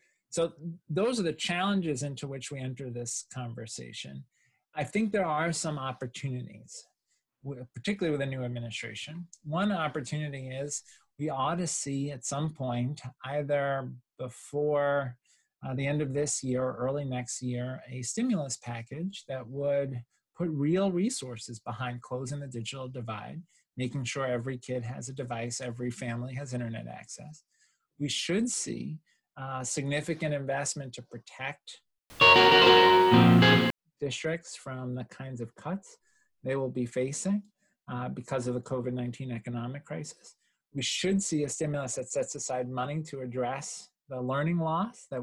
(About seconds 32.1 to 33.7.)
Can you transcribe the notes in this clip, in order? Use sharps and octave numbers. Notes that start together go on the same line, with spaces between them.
A#4 C#5
F#4 A#4
F#4 A#4
C5
F#4 A#4
A#2 F3 C4
G#4 C5